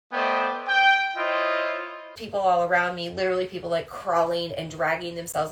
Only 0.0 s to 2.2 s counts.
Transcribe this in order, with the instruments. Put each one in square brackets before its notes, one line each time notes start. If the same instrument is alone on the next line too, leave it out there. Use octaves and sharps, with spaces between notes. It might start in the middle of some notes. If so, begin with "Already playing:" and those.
[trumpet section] A3 B3 C5 D5 D#5 G5
G5
E4 F4 C5 C#5 D#5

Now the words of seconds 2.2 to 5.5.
people all around me, literally people like crawling and dragging themselves